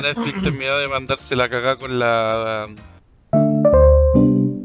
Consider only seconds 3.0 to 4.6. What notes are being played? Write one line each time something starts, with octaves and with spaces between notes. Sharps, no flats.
D3 A3 D4 E5
D5
D2 C5
C3 G3 B3 D4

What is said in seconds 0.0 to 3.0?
Netflix terminó de mandarse la cagada con la.